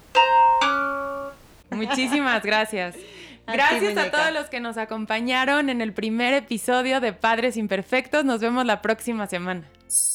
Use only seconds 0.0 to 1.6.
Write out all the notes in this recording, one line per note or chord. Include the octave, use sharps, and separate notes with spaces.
C5 A#5
C#4 D6 F6 F#6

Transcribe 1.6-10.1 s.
Muchísimas gracias. Gracias a todos los que nos acompañaron en el primer episodio de Padres Imperfectos. Nos vemos la próxima semana.